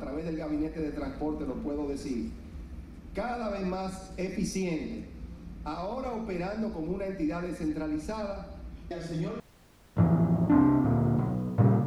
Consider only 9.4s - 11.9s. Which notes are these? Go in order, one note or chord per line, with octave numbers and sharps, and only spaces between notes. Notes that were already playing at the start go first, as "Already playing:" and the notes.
A1 F2 E3
C2 C4 D4
D2 A#2
B1
A#2 C#3 G3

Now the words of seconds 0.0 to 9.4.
través del gabinete de transporte lo puedo decir, cada vez más eficiente, ahora operando como una entidad descentralizada. Al señor